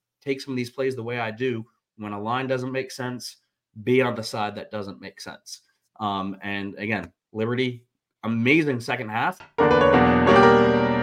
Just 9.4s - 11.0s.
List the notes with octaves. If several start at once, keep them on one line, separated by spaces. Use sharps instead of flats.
E2 D3 A#3 D4 A#4
B4
C#5
E2 B2 F#3 A#3 D4
B2 G3 A#3 D4 C#5
G4
A#4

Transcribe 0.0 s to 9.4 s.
take some of these plays the way I do when a line doesn't make sense. Be on the side that doesn't make sense. Um, and again, Liberty, amazing second half.